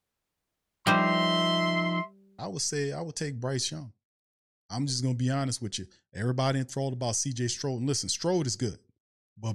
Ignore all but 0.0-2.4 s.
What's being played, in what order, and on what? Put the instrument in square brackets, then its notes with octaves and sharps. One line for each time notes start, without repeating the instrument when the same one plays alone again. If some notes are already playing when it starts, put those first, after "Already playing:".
[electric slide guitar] F3 D#4 [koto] G3 C5 [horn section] E5 C6